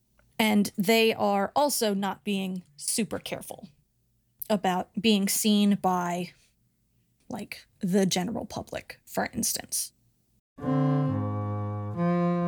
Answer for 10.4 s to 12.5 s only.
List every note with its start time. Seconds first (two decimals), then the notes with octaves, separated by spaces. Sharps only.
10.59 D3 C4
11.10 G#2
11.95 F3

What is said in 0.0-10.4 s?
and they are also not being super careful about being seen by like the general public, for instance.